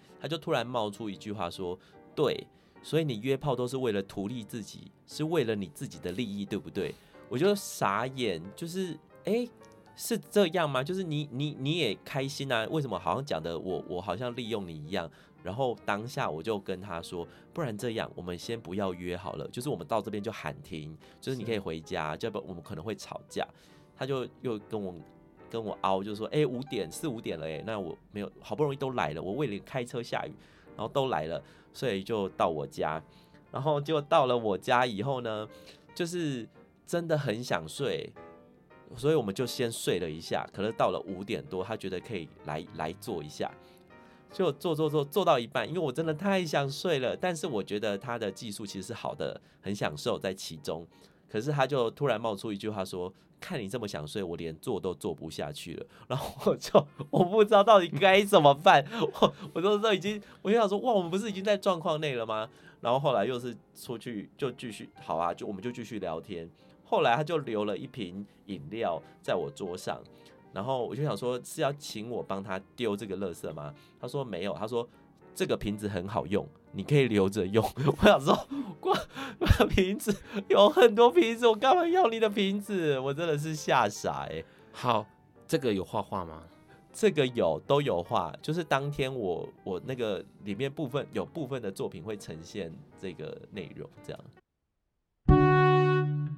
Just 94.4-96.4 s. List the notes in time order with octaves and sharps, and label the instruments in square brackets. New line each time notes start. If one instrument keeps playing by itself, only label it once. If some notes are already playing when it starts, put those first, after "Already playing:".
[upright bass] D3 [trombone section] F#4